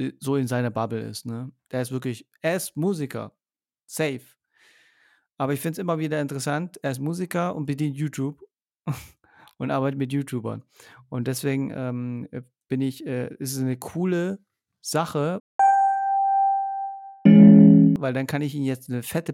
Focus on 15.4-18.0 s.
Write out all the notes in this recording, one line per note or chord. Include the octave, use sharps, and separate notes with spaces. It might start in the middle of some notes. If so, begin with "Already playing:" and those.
G5
E3 G#3 C#4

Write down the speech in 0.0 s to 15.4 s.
äh, so in seiner Bubble ist. Ne? Der ist wirklich, er ist Musiker. Safe. Aber ich finde es immer wieder interessant, er ist Musiker und bedient YouTube und arbeitet mit YouTubern. Und deswegen ähm, bin ich, äh, ist es eine coole Sache,